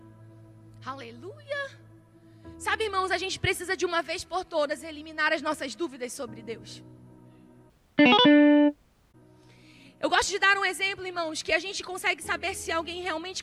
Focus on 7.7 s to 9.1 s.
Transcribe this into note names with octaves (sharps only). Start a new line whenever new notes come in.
D4
B3
G#4
B4
D4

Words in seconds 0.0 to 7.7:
Aleluia! Sabe, irmãos, a gente precisa de uma vez por todas eliminar as nossas dúvidas sobre Deus.